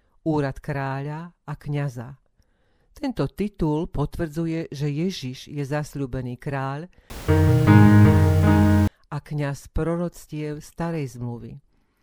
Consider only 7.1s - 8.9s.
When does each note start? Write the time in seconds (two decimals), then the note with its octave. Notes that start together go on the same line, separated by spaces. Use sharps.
7.28 F#2 D#3
7.47 B2
7.66 G#2 G#3 D#4
7.86 G#2
8.05 F#2 D#3
8.43 G#3 D#4